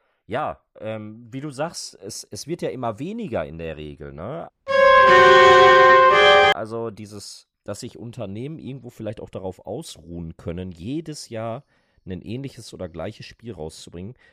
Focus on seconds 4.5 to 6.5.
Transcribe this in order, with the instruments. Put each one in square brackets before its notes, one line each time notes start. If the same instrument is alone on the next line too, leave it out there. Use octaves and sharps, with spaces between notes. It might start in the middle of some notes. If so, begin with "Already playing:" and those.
[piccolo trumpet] C5 [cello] C#5
[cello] F#4 G4
[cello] G#4 G5 [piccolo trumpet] D5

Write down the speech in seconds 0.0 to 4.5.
ja, ähm, wie du sagst, es, es wird ja immer weniger in der Regel, ne?